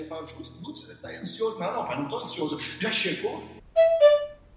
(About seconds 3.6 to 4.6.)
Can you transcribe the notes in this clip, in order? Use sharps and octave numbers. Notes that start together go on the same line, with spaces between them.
E5
D5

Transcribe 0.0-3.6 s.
eu falo, Lute, você está ansioso? Não, não, pai, não estou ansioso. Já chegou?